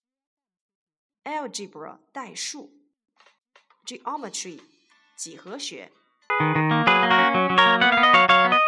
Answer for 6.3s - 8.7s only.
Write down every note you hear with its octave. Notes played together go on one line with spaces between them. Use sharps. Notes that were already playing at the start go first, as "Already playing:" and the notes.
Already playing: G#4 B4
D#3
D#3
A#3
F#3 G#4 B4
A#3
F#4 A#4
C#4
F#3
F#3
A#4 C#5
A#3
B3 F#5
B3 F5
D#5
F#3 C#5 F5
F#3 C#5 F5
B3
D#5